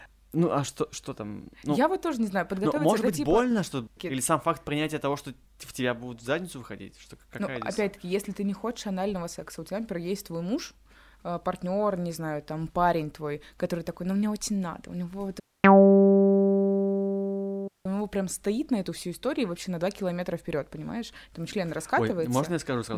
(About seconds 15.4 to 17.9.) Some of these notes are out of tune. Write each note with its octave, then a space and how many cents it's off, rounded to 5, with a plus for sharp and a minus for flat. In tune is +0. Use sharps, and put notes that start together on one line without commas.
G3 +5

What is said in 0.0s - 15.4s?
Ну, а что, что там? Ну, я вот тоже не знаю, подготовиться ну, может быть, типа... больно, что... Или сам факт принятия того, что в тебя будут в задницу выходить? Что, какая ну, опять-таки, если ты не хочешь анального секса, у тебя, например, есть твой муж, партнер, не знаю, там парень твой, который такой, ну мне очень надо, у него, вот,